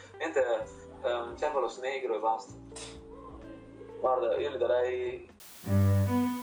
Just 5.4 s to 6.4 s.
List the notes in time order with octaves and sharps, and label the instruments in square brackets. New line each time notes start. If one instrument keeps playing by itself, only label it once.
[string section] G2
B3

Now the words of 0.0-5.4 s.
niente, è un cefalos negro e basta. Guarda, io gli darei.